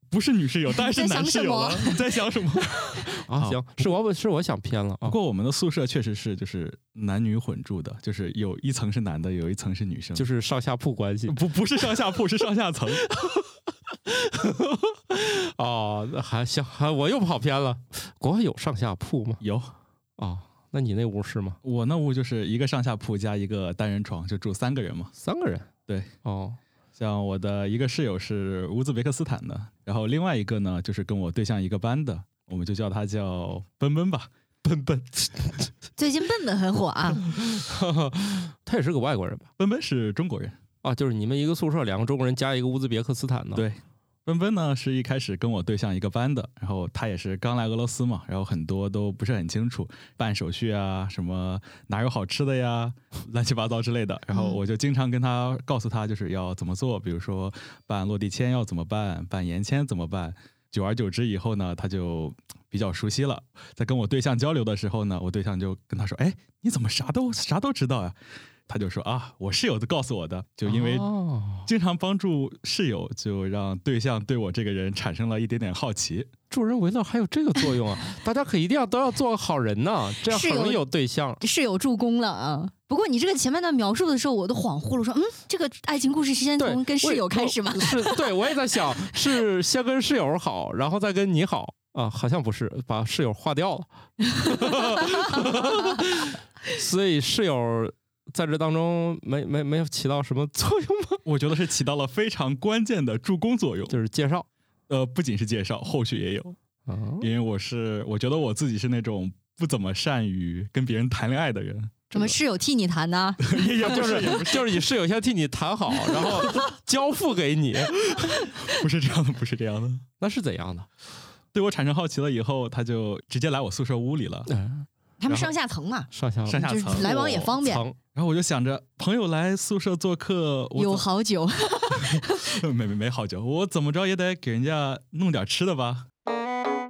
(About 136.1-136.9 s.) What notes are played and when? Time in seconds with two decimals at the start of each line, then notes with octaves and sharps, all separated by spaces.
136.27 D3 A#3
136.46 B3
136.65 C#3 B3